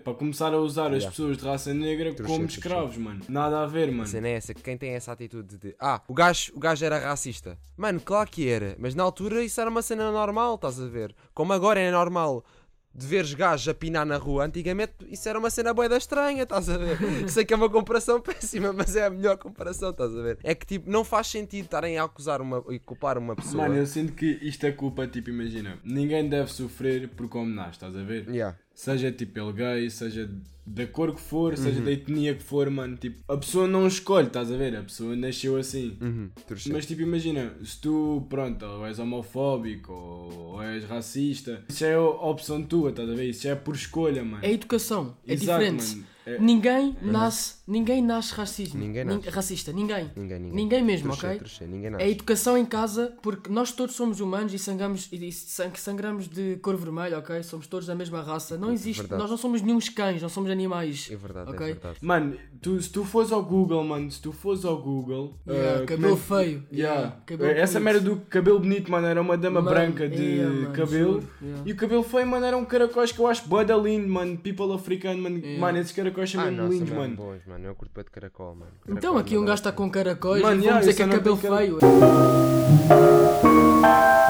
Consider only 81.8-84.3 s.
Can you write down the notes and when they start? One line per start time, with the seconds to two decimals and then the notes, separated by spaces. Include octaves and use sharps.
81.82 C3 C#4 F#4 G4 A#4
82.01 C3 E4 D#5
82.67 A2 D3 D#3
82.90 F4 G#4 D5 D#5 F5
83.43 D#2 A#3 D#4 A#4 C#6
83.83 E5 G5 A5 C6 G6